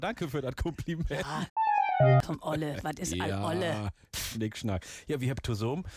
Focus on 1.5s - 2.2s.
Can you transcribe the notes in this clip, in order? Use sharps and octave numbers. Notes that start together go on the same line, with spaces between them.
A5
G#5
G5
F#5
C3 D#5 F5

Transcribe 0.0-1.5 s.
Danke für das Kompliment. Ah,